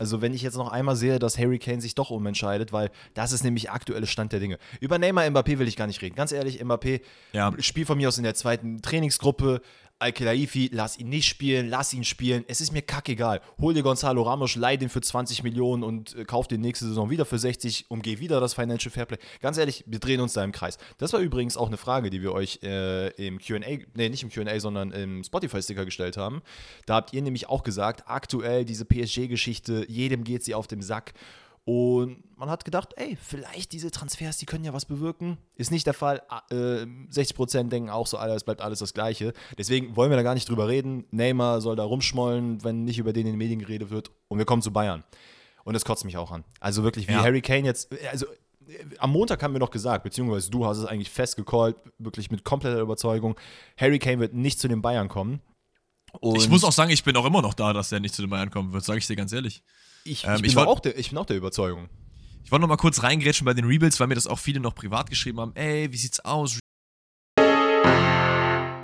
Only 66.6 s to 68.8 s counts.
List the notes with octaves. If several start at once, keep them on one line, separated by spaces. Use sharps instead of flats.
C#4 G#4 A4 D#5
F2 C3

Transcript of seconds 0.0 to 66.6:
Also wenn ich jetzt noch einmal sehe, dass Harry Kane sich doch umentscheidet, weil das ist nämlich aktuelle Stand der Dinge. Über Neymar Mbappé will ich gar nicht reden. Ganz ehrlich, Mbappé, ja. Spiel von mir aus in der zweiten Trainingsgruppe, Al-Khelaifi, lass ihn nicht spielen, lass ihn spielen. Es ist mir kackegal. Hol dir Gonzalo Ramos, leih den für 20 Millionen und äh, kauf den nächste Saison wieder für 60, umgeh wieder das Financial Fairplay. Ganz ehrlich, wir drehen uns da im Kreis. Das war übrigens auch eine Frage, die wir euch äh, im QA, nee, nicht im QA, sondern im Spotify-Sticker gestellt haben. Da habt ihr nämlich auch gesagt, aktuell diese PSG-Geschichte, jedem geht sie auf dem Sack. Und man hat gedacht, ey, vielleicht diese Transfers, die können ja was bewirken. Ist nicht der Fall. Äh, 60% denken auch so, Alter, es bleibt alles das Gleiche. Deswegen wollen wir da gar nicht drüber reden. Neymar soll da rumschmollen, wenn nicht über den in den Medien geredet wird. Und wir kommen zu Bayern. Und das kotzt mich auch an. Also wirklich, wie ja. Harry Kane jetzt, also am Montag haben wir noch gesagt, beziehungsweise du hast es eigentlich festgecallt, wirklich mit kompletter Überzeugung, Harry Kane wird nicht zu den Bayern kommen. Und ich muss auch sagen, ich bin auch immer noch da, dass er nicht zu den Bayern kommen wird, sage ich dir ganz ehrlich. Ich, ähm, ich, bin ich, auch der, ich bin auch der Überzeugung. Ich wollte noch mal kurz reingrätschen bei den Rebuilds, weil mir das auch viele noch privat geschrieben haben. Ey, wie sieht's aus?